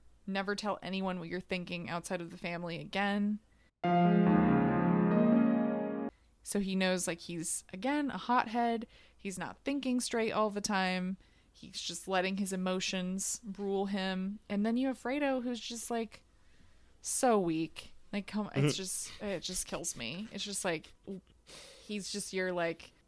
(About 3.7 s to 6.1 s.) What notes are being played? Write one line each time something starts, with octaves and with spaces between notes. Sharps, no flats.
F3 F5
G#3
D#2
C#3
F3
G#3
A#3 D#5
C#4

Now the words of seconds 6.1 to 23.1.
So he knows, like, he's, again, a hothead. He's not thinking straight all the time. He's just letting his emotions rule him. And then you have Fredo, who's just, like, so weak. Like, come, it's mm-hmm. just, it just kills me. It's just like, he's just your, like,